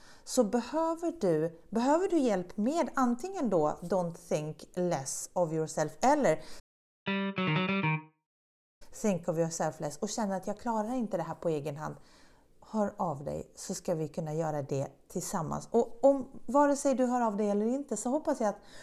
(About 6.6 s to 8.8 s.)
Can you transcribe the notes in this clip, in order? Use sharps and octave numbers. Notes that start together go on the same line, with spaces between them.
G3
F#3
D#3
F#3
G3
D#3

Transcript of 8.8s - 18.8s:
Think of yourself less och känner att jag klarar inte det här på egen hand. Hör av dig så ska vi kunna göra det tillsammans. Och om vare sig du hör av dig eller inte så hoppas jag att